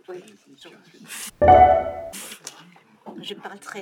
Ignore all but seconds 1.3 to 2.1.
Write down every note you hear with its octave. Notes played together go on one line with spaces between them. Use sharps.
D5
F#5
E5